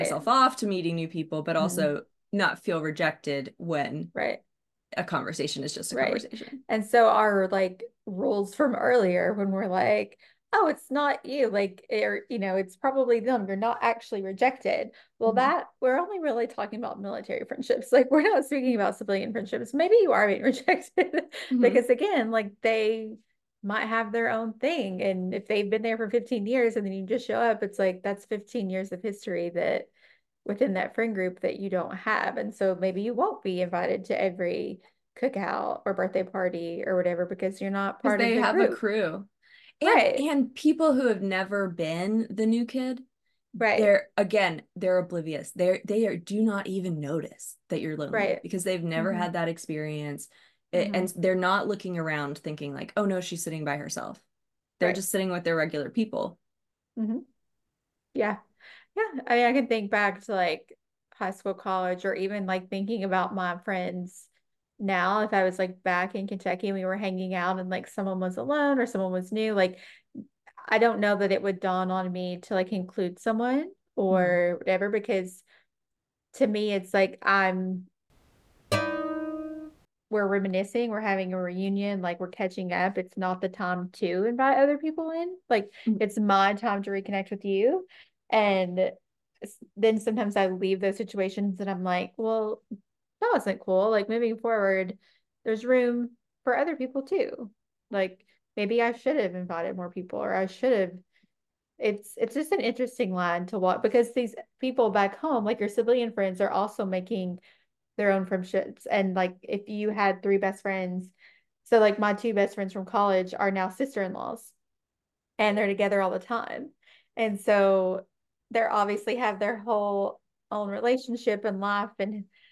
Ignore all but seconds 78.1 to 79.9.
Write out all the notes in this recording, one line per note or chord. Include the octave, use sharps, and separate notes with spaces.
D#4 E4 D5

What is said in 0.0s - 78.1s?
myself off to meeting new people, but Mhm. also not feel rejected when Right. a conversation is just a Right. conversation. And so our like rules from earlier when we're like, oh, it's not you, like, or you know, it's probably them. You're not actually rejected. Well, Mhm. that we're only really talking about military friendships. Like, we're not speaking about civilian friendships. Maybe you are being rejected Mhm. because again, like they might have their own thing. And if they've been there for 15 years and then you just show up, it's like that's 15 years of history that within that friend group that you don't have. And so maybe you won't be invited to every cookout or birthday party or whatever because you're not part of they the have a crew. And Right. and people who have never been the new kid, Right. they're again, they're oblivious. They're they are do not even notice that you're lonely Right. because they've never Mhm. had that experience. A- Mhm. And they're not looking around thinking like, oh no, she's sitting by herself. They're Right. just sitting with their regular people. hmm Yeah. Yeah. I mean, I can think back to like high school, college, or even like thinking about my friends now. If I was like back in Kentucky and we were hanging out and like someone was alone or someone was new, like I don't know that it would dawn on me to like include someone or whatever because to me it's like I'm